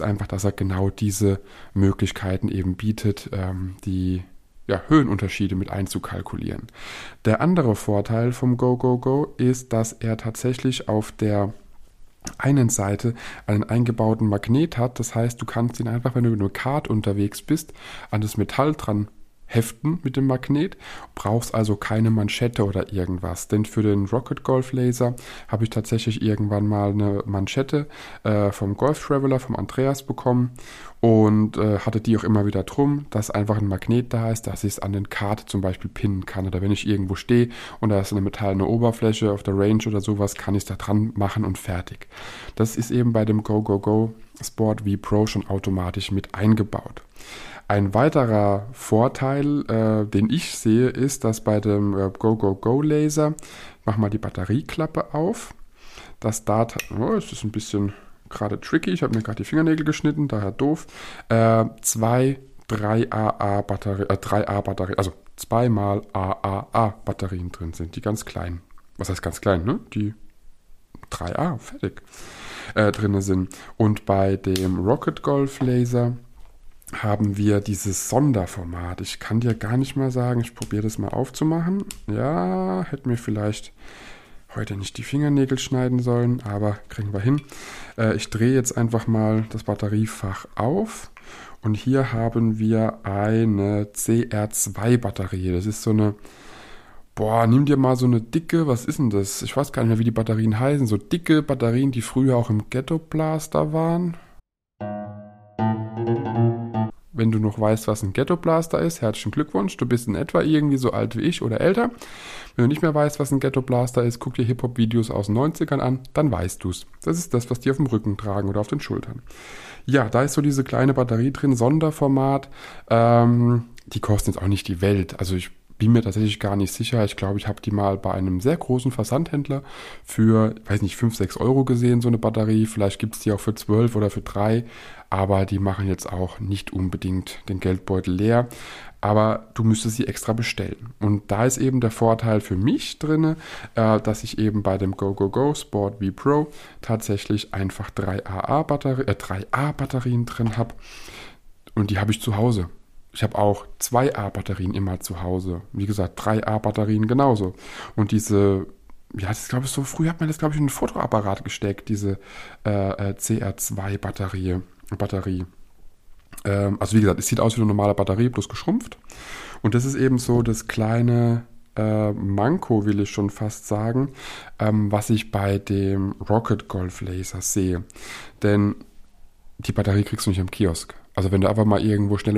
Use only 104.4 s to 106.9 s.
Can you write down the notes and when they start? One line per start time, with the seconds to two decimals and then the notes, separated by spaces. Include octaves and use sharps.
104.81 G#2
105.59 A2
105.97 A#2
106.07 A#2
106.16 C#3
106.25 A2
106.35 A#2
106.74 A2